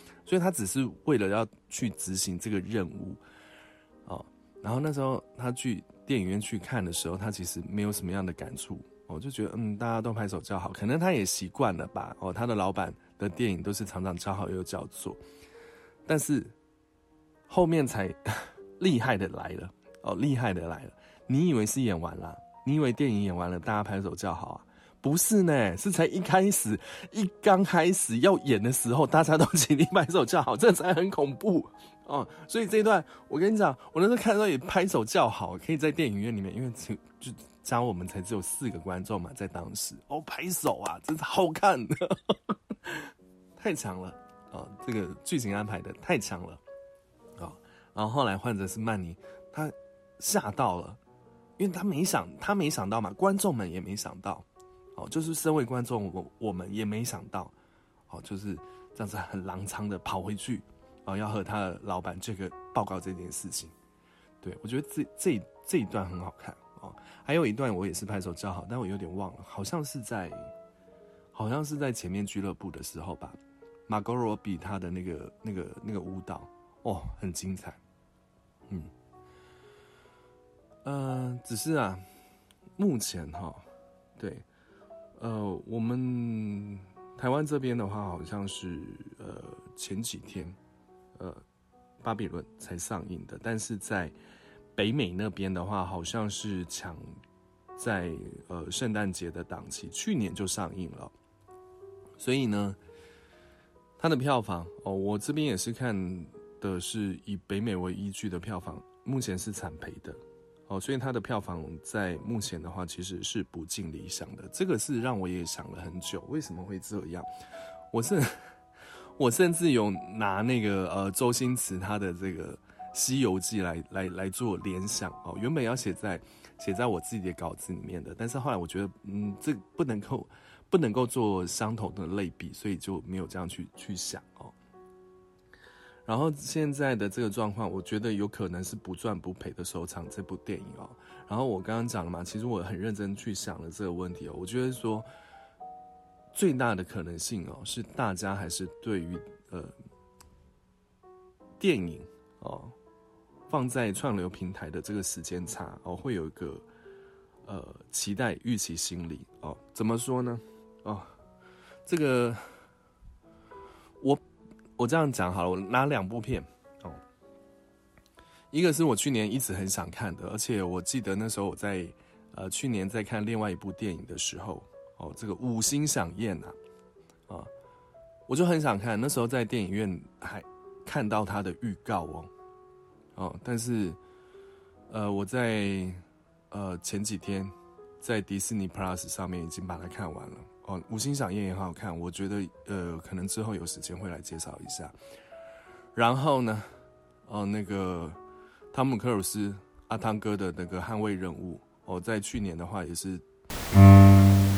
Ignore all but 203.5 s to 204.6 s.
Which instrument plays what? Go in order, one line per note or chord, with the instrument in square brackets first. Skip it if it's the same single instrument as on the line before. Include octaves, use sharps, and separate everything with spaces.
[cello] G2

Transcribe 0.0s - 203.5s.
所以他只是为了要去执行这个任务哦。然后那时候他去电影院去看的时候，他其实没有什么样的感触。我就觉得，嗯，大家都拍手叫好，可能他也习惯了吧。哦，他的老板的电影都是常常叫好又叫座，但是后面才厉害的来了。哦，厉害的来了。你以为是演完了？你以为电影演完了，大家拍手叫好啊？不是呢，是才一开始，一刚开始要演的时候，大家都起立拍手叫好，这才很恐怖哦。所以这一段，我跟你讲，我那时候看到也拍手叫好，可以在电影院里面，因为就就加我们才只有四个观众嘛，在当时哦，拍手啊，真是好看的，太强了哦，这个剧情安排的太强了啊、然后后来换成是曼妮，他吓到了，因为他没想，他没想到嘛，观众们也没想到。哦，就是身为观众，我我们也没想到，哦，就是这样子很狼藏的跑回去，哦，要和他的老板这个报告这件事情。对，我觉得这这这一段很好看哦，还有一段我也是拍手叫好，但我有点忘了，好像是在，好像是在前面俱乐部的时候吧。马格罗比他的那个那个那个舞蹈，哦，很精彩。嗯，呃，只是啊，目前哈、哦，对。呃，我们台湾这边的话，好像是呃前几天，呃，巴比伦才上映的，但是在北美那边的话，好像是抢在呃圣诞节的档期，去年就上映了，所以呢，它的票房哦，我这边也是看的是以北美为依据的票房，目前是惨赔的。哦，所以它的票房在目前的话，其实是不尽理想的。这个是让我也想了很久，为什么会这样？我是我甚至有拿那个呃周星驰他的这个《西游记》来来来做联想哦。原本要写在写在我自己的稿子里面的，但是后来我觉得，嗯，这不能够不能够做相同的类比，所以就没有这样去去想哦。然后现在的这个状况，我觉得有可能是不赚不赔的收场这部电影哦。然后我刚刚讲了嘛，其实我很认真去想了这个问题哦。我觉得说最大的可能性哦，是大家还是对于呃电影哦放在串流平台的这个时间差哦，会有一个呃期待预期心理哦。怎么说呢？哦，这个我。我这样讲好了，我拿两部片。哦，一个是我去年一直很想看的，而且我记得那时候我在呃去年在看另外一部电影的时候哦，这个五星响宴呐啊，我就很想看，那时候在电影院还看到它的预告哦哦，但是呃我在呃前几天 在迪士尼 Plus 上面已经把它看完了。哦，五星赏宴也很好看，我觉得呃，可能之后有时间会来介绍一下。然后呢，哦，那个汤姆克鲁斯阿汤哥的那个捍卫任务，哦，在去年的话也是，